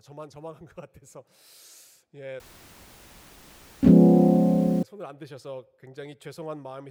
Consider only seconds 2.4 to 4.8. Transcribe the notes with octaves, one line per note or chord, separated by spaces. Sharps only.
F3 G#3 B3 C#4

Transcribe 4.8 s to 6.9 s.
손을 안 드셔서 굉장히 죄송한 마음이